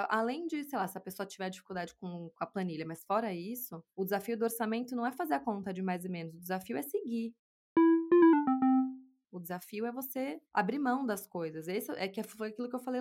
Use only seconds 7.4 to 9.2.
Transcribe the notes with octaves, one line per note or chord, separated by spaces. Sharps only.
E4
F4
E4
D4
C4
C4